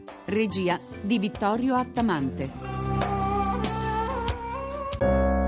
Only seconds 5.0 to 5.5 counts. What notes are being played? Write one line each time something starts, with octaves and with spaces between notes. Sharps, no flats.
C2 C#5